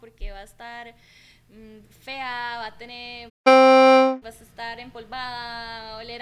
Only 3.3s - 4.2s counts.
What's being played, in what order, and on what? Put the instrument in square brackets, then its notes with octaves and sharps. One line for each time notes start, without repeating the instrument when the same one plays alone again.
[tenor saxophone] C4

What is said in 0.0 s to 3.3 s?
porque va a estar mm, fea, va a tener,